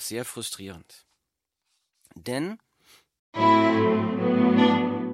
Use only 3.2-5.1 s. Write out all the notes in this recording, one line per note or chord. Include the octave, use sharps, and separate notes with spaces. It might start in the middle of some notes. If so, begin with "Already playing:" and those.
A2 F#3 A3 C4 E4
A2 F#3 B3
D4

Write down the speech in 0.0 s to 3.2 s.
sehr frustrierend. Denn